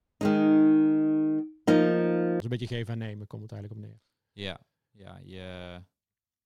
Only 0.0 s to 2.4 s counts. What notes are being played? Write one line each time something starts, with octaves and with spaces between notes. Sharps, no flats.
D#3 G#3 D#4
F3 A#3 D#4